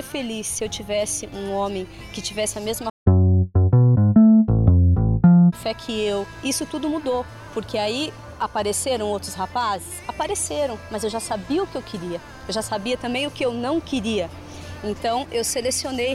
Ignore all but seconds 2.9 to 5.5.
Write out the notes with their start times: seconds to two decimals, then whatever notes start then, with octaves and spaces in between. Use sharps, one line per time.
3.07 F#2
3.55 F#2
3.73 B2
3.97 G#2
4.16 A3
4.48 A1
4.67 F2
4.96 A1
5.24 F3